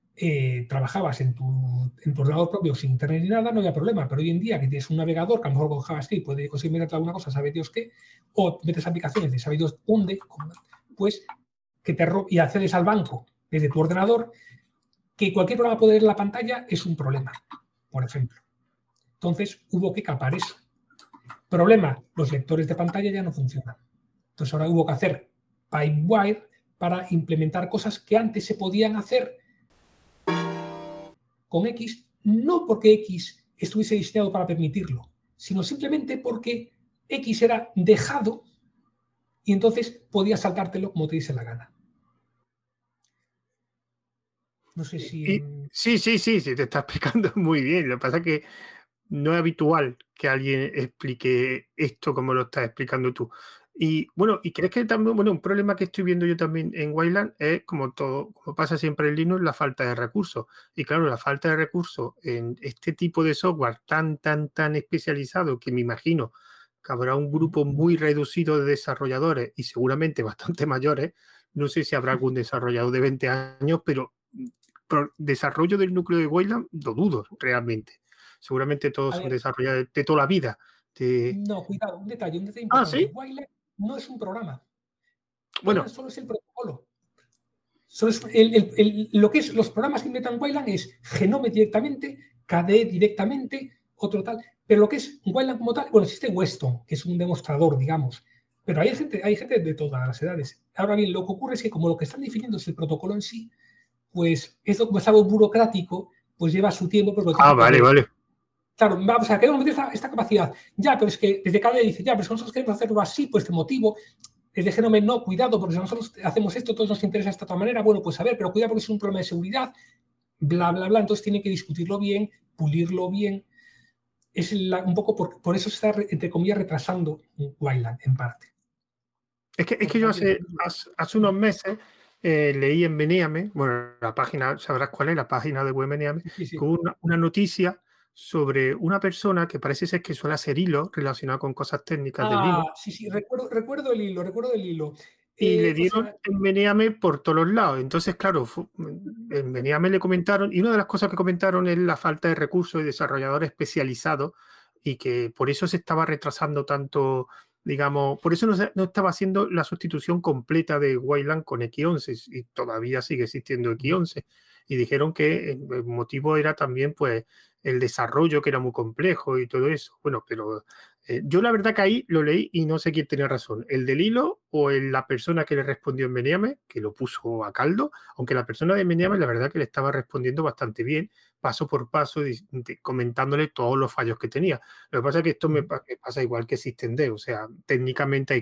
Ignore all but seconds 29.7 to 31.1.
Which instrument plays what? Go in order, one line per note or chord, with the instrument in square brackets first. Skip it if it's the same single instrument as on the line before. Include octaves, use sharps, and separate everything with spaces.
[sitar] G2 E3 A#4 [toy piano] E4 G4